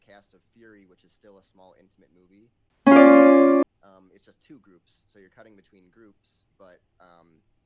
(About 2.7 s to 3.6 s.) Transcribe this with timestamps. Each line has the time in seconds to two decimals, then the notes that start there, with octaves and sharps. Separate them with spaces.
2.86 C#4
2.91 F4
2.96 D5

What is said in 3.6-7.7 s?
Um, it's just two groups, so you're cutting between groups, but um,